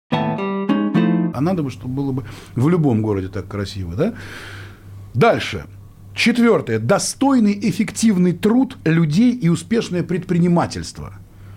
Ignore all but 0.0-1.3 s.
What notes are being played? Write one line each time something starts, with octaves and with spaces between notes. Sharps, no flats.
D#2 A2 B3 E5 F#5 A5
G3
G#3 C#4 D#4
F3 A3 D#4 E4 C5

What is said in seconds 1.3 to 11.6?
А надо бы, чтобы было бы в любом городе так красиво, да? Дальше. Четвертое. Достойный, эффективный труд людей и успешное предпринимательство–